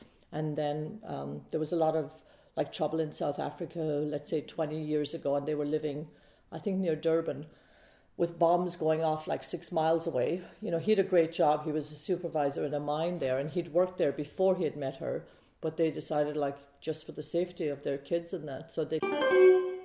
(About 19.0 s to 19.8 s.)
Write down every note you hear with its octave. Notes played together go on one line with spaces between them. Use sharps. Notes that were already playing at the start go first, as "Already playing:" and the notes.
G4
D4
C5
F#4